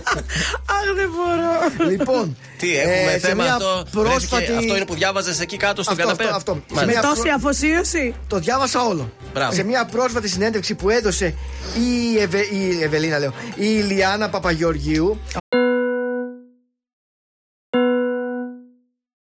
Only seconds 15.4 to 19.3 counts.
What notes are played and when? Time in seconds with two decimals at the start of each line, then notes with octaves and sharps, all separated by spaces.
15.53 B3 B4
17.73 B3 B4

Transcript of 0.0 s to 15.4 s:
Αχ, δεν μπορώ. Λοιπόν, Τι έχουμε ε, σε θέμα μια αυτό; πρόσφατη- Βρέθηκε- Αυτό είναι που διάβαζες εκεί κάτω στον Αυτό, καναπέ. αυτό, αυτό. Με Μάλιστα. μια τόση προ- αφοσίωση. Το διάβασα όλο. Μπράβο. Σε μια πρόσφατη συνέντευξη που έδωσε η, Ευε, η Ευελίνα, λέω, η Ηλιάνα Παπαγεωργίου